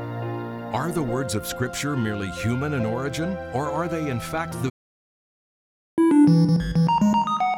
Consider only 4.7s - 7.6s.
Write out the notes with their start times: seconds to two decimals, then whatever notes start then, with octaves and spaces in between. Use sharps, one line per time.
5.98 E4
6.11 D4
6.27 E3
6.48 E3
6.60 G#1
6.75 E3
6.89 A#5
7.01 G#3
7.14 A#5
7.27 D#6
7.40 F#5